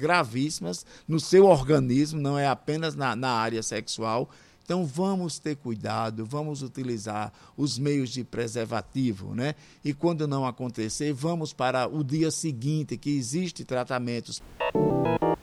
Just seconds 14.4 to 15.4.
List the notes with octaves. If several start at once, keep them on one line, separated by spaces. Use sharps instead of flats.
B4 C#5 D#5 E5 A5 A#5
D3 D#3 F#3 A3 A4
C3 E3 D4 G4
A#2 E3 A#4 B4 E5 G#5
E3 D#4 F#4 G#4 A#4 D5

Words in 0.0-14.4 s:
gravíssimas no seu organismo, não é apenas na, na área sexual então vamos ter cuidado, vamos utilizar os meios de preservativo, né? E quando não acontecer, vamos para o dia seguinte, que existe tratamentos